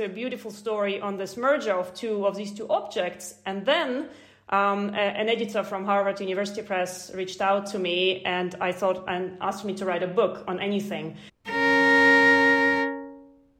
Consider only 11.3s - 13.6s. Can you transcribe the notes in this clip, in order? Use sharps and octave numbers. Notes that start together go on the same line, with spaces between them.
C#4 A#4